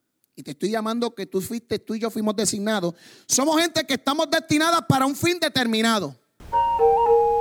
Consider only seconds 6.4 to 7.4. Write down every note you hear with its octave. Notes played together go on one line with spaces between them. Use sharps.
C#5 A#5
A#4 G5
A#5
A#4 G#5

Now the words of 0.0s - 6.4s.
y te estoy llamando que tú fuiste, tú y yo fuimos designados, somos gente que estamos destinadas para un fin determinado.